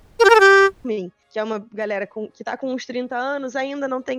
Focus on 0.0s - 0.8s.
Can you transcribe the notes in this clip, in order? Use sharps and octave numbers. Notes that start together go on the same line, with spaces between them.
A#4
G4
A#4
A4
G4